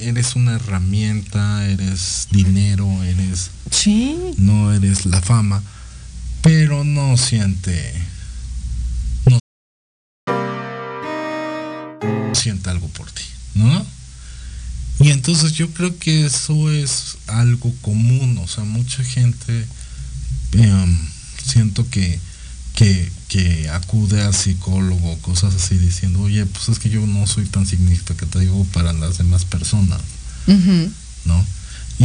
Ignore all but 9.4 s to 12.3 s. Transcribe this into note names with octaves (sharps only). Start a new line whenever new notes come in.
C3 G3 A#3
D#4
A2 C3 G#4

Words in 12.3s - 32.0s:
siente algo por ti, ¿no? Y entonces yo creo que eso es algo común, o sea, mucha gente em, siento que, que, acude a psicólogo, cosas así, diciendo, oye, pues es que yo no soy tan significativo para las demás personas, ¿no? Y